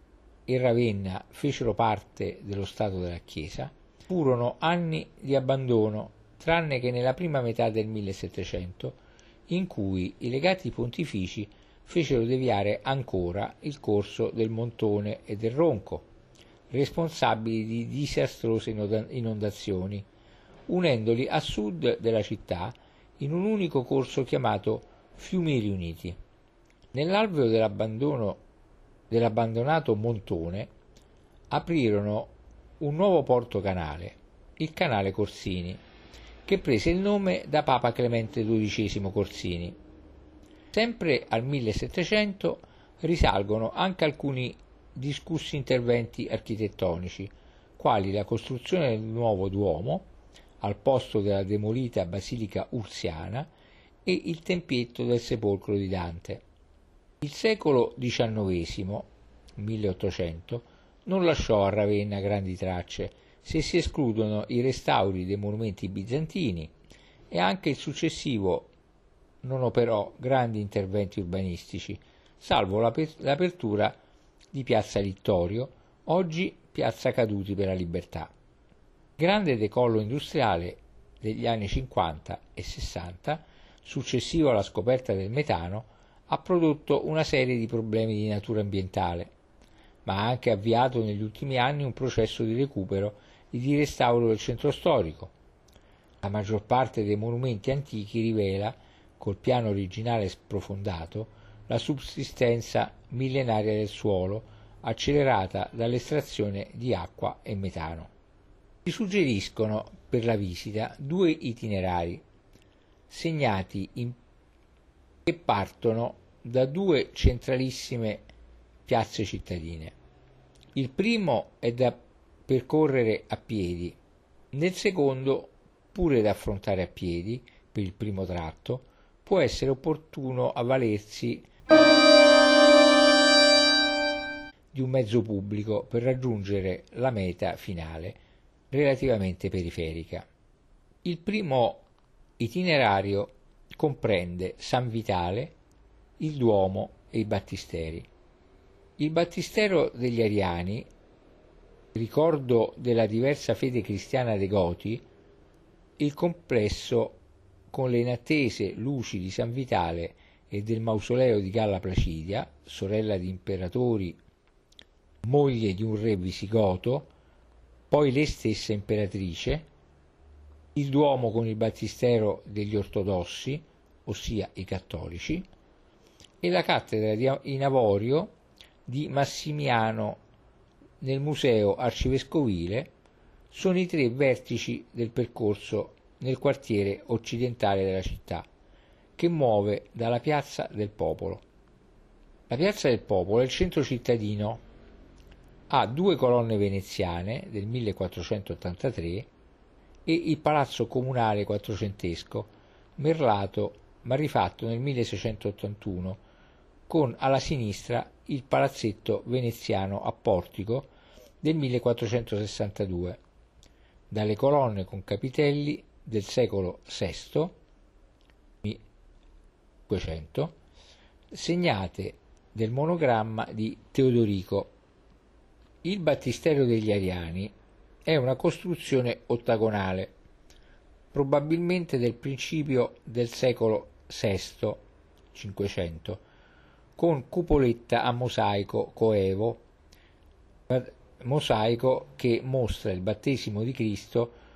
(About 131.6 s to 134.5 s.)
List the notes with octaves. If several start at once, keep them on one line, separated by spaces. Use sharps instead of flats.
C4 D4 D#4 D5 G5